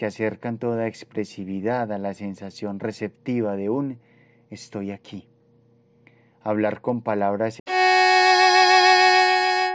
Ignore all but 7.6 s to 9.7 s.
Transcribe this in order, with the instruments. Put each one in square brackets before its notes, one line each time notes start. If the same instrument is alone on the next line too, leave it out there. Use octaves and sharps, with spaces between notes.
[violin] F#4 G#5